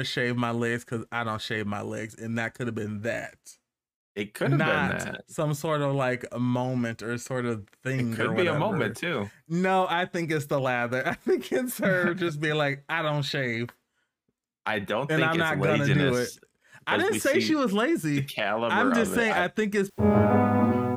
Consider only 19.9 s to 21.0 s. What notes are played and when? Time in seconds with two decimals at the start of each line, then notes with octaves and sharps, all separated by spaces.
19.99 G2 G#3
20.14 G#2
20.29 B3
20.59 B2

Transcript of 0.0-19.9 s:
to shave my legs because I don't shave my legs, and that could have been that. It could have been not that. some sort of like a moment or sort of thing. It could be a moment too. No, I think it's the lather. I think it's her just being like, I don't shave. I don't And think I'm not gonna do it. I didn't say she was lazy. I'm just saying, It. I think it's